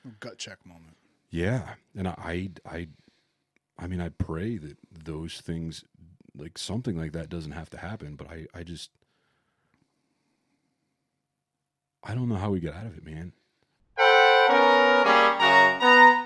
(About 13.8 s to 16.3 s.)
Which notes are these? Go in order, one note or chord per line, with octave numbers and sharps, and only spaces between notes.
A4 C5 F#5 G5 B5
B3 C#4 A#4
G3 A#3 C#4 G#4
F#2 C#3 F#4 A#4 A#5
B3 A#5